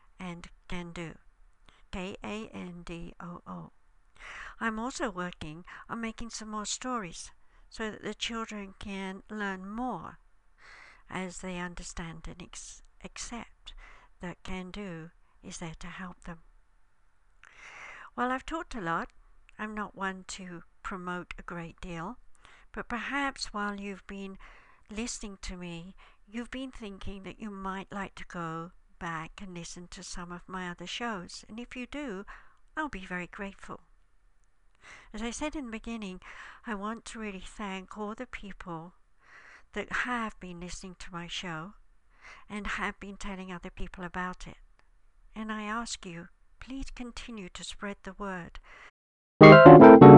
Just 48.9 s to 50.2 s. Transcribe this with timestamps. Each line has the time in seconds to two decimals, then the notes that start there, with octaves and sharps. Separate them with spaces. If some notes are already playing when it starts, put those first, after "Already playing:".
49.41 D#3 G#3 G4 D#5 C#6 C7
49.52 C5 E5 F6
49.65 D#3 C#4 D4 F4 F#4 C#5
49.79 A3 C4 E4 A4 A#4 G5
50.01 C#3 G3 A#3 D4 F#4 A4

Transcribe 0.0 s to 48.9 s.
and Kandoo. K A N D O O. I'm also working on making some more stories so that the children can learn more as they understand and ex- accept that Kandoo is there to help them. Well, I've talked a lot. I'm not one to promote a great deal, but perhaps while you've been listening to me, you've been thinking that you might like to go back and listen to some of my other shows. And if you do, I'll be very grateful. As I said in the beginning, I want to really thank all the people that have been listening to my show and have been telling other people about it. And I ask you, please continue to spread the word